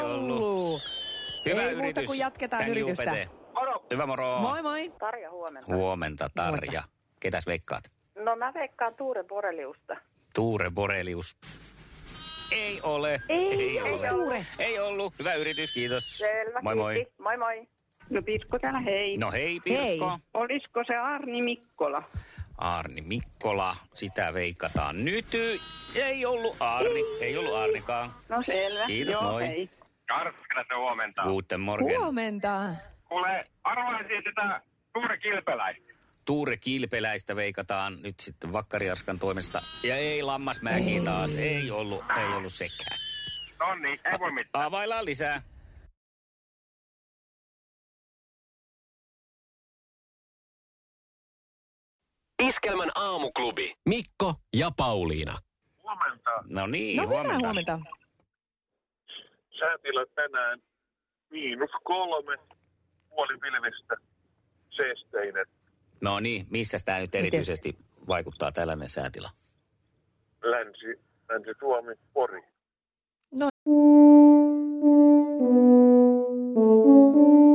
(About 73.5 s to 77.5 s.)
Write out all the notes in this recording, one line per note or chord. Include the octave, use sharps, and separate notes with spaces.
D4
D4
B3
A3
C#4
D4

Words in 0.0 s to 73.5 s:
ollut. Hyvä ei yritys. muuta kuin jatketaan Thank yritystä. Pete. Moro. Hyvä moro. Moi moi. Tarja, huomenta. Huomenta Tarja. Huomenta. Ketäs veikkaat? No mä veikkaan Tuure Boreliusta. Tuure Borelius. Ei ole. Ei, ei ole. Tuure. Ei ollut. Hyvä yritys, kiitos. Selvä, moi moi. Moi moi. No Pirkko täällä, hei. No hei Pirkko. Hei. Olisiko se Arni Mikkola? Arni Mikkola, sitä veikataan nyt. Ei ollut Arni, ei, ei ollut Arnikaan. No selvä. Kiitos, Joo, moi. Hei. Karskele, huomenta. Guten morgen. Huomenta. Kuule, arvaisin sitä Tuure Kilpeläistä. Tuure Kilpeläistä veikataan nyt sitten Vakkariarskan toimesta. Ja ei Lammasmäki taas, ei ollut, ei ollut sekään. No niin, ei voi mitään. Availlaan lisää. Iskelmän aamuklubi. Mikko ja Pauliina. Huomenta. No niin, no, huomenta. huomenta. Säätila tänään miinus kolme, puoli pilvistä, seesteinen. No niin, missä tämä nyt erityisesti Miten? vaikuttaa tällainen säätila? Länsi, Länsi-Suomi, Pori. No